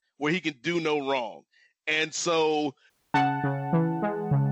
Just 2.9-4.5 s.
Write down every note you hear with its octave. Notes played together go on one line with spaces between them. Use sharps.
C#3 F#5 A5
C#3
E3
G#3
C#3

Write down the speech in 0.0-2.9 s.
where he can do no wrong. And so